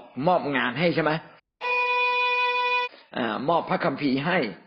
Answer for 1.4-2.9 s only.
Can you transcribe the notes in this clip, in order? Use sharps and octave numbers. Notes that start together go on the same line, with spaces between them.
B4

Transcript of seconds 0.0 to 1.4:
มอบงานให้ใช่ไหม